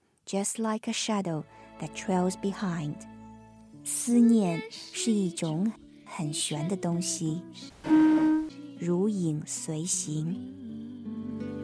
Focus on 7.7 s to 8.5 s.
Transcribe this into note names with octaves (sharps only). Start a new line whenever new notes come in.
D#4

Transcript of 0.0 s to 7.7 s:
just like a shadow that trails behind. 思念是一种很玄的东西，